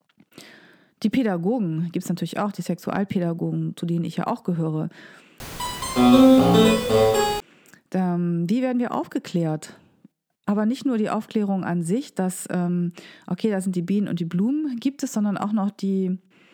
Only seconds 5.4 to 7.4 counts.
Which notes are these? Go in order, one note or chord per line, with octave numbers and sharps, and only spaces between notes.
B5
C6
B2
C4
A#1
A3
B4
A2
G#4